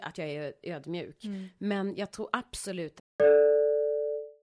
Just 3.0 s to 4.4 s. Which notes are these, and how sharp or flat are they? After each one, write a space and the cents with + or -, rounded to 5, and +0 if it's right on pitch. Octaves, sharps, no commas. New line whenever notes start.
A4 +0 D5 +5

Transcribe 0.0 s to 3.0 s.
att jag är ödmjuk. Mm. Men jag tror absolut